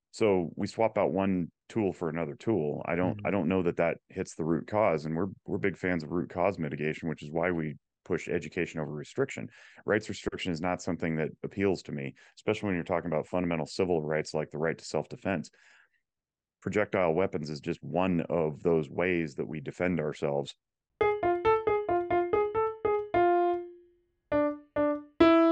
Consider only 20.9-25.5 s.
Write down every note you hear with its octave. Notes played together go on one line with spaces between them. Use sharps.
G#4
F4
A4
G#4
F4
F4
G#4
A4
G#4
F4
D4
D4
E4